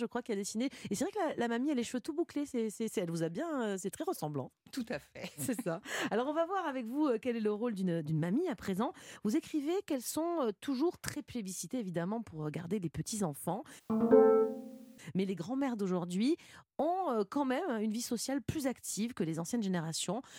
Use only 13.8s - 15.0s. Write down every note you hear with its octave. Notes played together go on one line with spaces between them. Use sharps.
A3
A#3
C4 A4